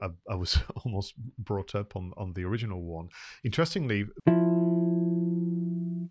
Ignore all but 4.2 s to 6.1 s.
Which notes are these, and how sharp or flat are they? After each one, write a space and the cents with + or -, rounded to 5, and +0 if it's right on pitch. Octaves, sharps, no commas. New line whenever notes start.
F3 +0 E4 +0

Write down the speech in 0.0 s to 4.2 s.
I, I, was almost brought up on, on the original one. Interestingly,